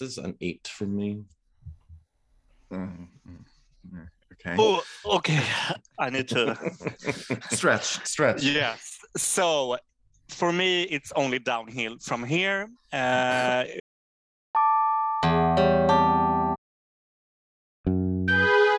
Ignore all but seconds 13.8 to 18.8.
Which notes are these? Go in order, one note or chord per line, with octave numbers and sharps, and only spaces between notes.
A5 D6
E2
G3 C#5
C4 G4 A5 D6
F#2
G#4 B4 G6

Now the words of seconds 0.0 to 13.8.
is an eight from me. Mm, mm, mm. Okay. Oh, okay. I need to. Stretch, stretch. yes. So for me, it's only downhill from here. Uh,